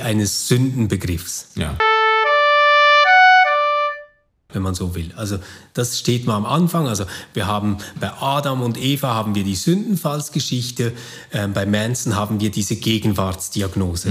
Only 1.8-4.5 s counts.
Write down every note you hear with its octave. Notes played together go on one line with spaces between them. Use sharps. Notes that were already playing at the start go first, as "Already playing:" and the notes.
Already playing: A4
D5
F#5
D5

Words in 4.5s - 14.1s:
wenn man so will. Also das steht mal am Anfang. Also wir haben bei Adam und Eva haben wir die Sündenfallsgeschichte, äh, bei Manson haben wir diese Gegenwartsdiagnose.